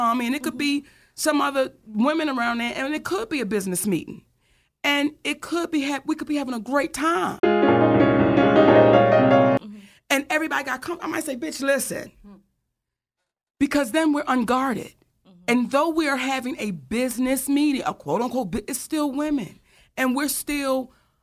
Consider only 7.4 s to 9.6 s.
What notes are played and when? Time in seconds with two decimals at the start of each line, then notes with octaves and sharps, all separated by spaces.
7.43 G#3 F4 G#4
7.62 C#4 F4
7.68 A#2
7.80 D#4
7.94 C2
8.00 C#4
8.19 C2
8.37 C#4 F4
8.43 G#3
8.55 D#4 G4
8.68 A#2 C#5
8.74 C5 D#5
8.93 G3 C#5 F5
9.11 D#5 G5
9.18 C3
9.30 C#5 F5